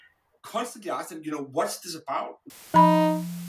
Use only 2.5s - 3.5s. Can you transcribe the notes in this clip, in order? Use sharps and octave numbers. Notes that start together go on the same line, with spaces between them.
F3 D#4 B5